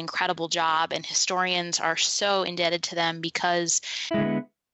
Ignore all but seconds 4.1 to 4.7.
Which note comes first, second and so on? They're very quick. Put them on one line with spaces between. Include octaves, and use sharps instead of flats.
E4 G#3 D3 A3 B3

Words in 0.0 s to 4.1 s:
incredible job, and historians are so indebted to them because